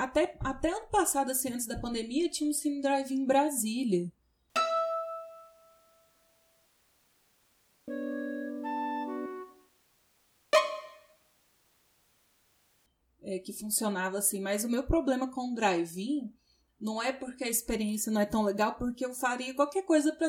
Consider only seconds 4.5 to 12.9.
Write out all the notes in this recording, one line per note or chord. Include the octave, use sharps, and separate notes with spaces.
E5 E6
B3 D4 C#5
A5
F#4
D5 D#5 C6 C#6